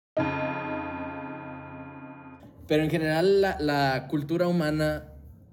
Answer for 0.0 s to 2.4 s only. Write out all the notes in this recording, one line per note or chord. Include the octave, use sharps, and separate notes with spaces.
F2 C#3 D#4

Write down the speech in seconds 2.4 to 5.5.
pero en general la, la cultura humana